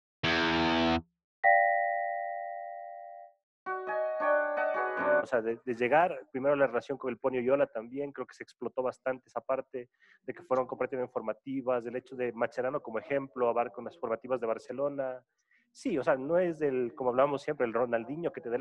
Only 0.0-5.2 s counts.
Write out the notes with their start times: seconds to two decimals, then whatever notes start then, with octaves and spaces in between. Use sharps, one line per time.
0.24 E2
1.44 D5 F5 G5 A#6 B6
3.66 F#4
3.87 D#5 G#5
4.20 D4 C#5 G5
4.57 D#5 F#5 A5
4.74 F#4 G#4 B4
4.97 F#2 C3 D4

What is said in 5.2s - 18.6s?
O sea, de, llegar, primero la relación con el Ponio Yola también, creo que se explotó bastante esa parte de que fueron completamente formativas, del hecho de Mascherano como ejemplo, a con las formativas de Barcelona. Sí, o sea, no es del, como hablábamos siempre, el Ronaldinho que te da el